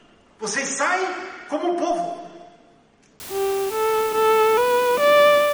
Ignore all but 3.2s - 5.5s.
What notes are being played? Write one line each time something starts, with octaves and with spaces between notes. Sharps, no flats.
G4
A4
A4
B4
D5